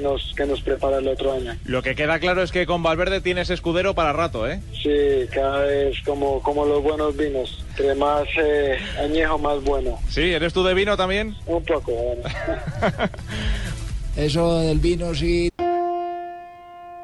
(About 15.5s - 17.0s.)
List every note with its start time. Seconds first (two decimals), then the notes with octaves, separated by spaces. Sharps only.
15.59 F4